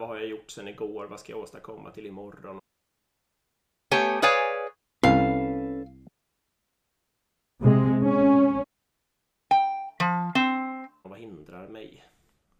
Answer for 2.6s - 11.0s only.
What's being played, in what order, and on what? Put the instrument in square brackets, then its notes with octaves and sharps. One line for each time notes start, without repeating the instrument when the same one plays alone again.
[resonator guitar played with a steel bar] A3 B3 G4 C#5 G#5
G#4 B4 C#5 D5 F5 G#5
[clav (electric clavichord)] C2 [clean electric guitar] C#4 A4 B4 [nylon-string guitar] F5
[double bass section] C3 G#3
C#4
[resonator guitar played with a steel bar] G5
F3
C4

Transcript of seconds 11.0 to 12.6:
Och vad hindrar mig?